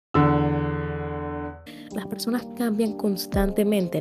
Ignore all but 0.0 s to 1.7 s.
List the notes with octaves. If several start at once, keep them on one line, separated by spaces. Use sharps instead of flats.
E2 D3 E6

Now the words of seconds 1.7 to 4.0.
Las personas cambian constantemente.